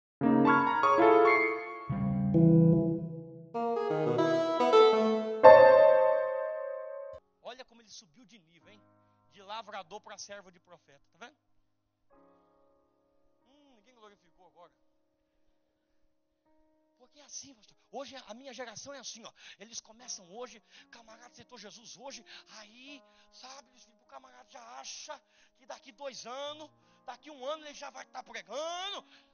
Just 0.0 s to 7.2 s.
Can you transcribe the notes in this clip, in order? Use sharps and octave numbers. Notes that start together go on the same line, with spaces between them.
C#3 A#3 D#4
A5 B5 C#6 F6 G#6
A#5
G#4 C#5 C#6 D#6
E4 F4 G#4 A4
C#6 C7 C#7
C#3 G3
E3
A#3
G#4
D#3
B2
E4
B3
A4
A3
C5 C#5 D#5 A5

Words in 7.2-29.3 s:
Olha como ele subiu de nível, hein? De lavrador para servo de profeta. Tá vendo? Hum, ninguém glorificou agora. Porque é assim, pastor. Hoje a minha geração é assim, ó. Eles começam hoje, camarada aceitou Jesus hoje, aí, sabe, o camarada já acha que daqui dois anos, daqui um ano ele já vai estar pregando.